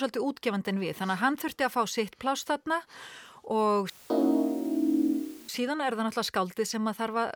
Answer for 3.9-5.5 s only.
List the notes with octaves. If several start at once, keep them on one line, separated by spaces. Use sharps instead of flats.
A#3 C#4 D#4 E4 F#4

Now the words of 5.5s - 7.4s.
síðan er það náttúrulega skáldið sem að þarf að